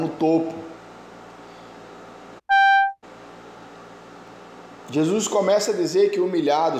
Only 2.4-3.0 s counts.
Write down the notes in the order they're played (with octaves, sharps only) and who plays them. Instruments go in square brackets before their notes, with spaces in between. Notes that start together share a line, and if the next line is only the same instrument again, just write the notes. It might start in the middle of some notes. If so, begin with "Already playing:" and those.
[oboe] G5